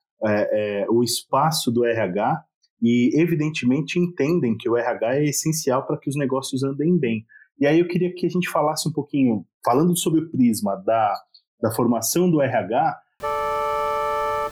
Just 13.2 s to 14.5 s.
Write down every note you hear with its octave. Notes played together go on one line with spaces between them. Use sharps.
A4 D5